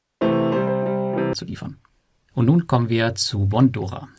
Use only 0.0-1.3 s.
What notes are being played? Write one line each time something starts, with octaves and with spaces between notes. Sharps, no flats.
C3 E3 A3 C5
C3 G3 C5
C5
C3 G3
C3 E3 G3